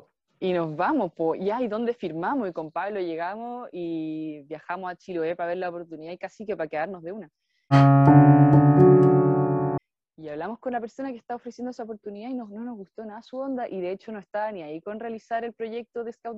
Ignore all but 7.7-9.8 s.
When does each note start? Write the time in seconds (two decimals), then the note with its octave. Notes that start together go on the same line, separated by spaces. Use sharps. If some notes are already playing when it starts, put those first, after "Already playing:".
Already playing: C#3
8.07 D3
8.53 D3
8.77 F#3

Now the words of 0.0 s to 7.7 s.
Y nos vamos, pues, ya, ¿y dónde firmamos? Y con Pablo llegamos y viajamos a Chiloé para ver la oportunidad y casi que para quedarnos de una.